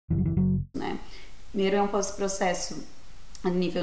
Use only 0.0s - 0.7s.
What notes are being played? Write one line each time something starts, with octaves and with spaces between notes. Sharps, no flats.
F#1 E3
F#3
E3
F#1 F#3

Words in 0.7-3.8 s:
né? Primeiro é um processo a nível